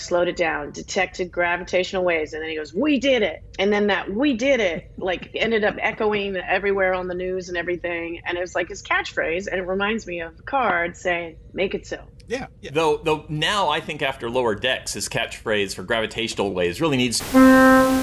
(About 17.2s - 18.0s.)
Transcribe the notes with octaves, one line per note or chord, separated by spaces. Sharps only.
C4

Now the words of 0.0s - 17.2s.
slowed it down, detected gravitational waves. And then he goes, we did it. And then that we did it, like ended up echoing everywhere on the news and everything. And it was like his catchphrase. And it reminds me of the card saying, make it so. Yeah. Though, though now I think after Lower Decks, his catchphrase for gravitational waves really needs